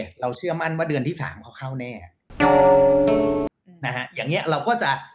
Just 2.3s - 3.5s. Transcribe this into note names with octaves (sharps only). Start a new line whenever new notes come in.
C#3 F#3 D4
A3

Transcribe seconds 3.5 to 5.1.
นะฮะอย่างเงี้ยเราก็จะ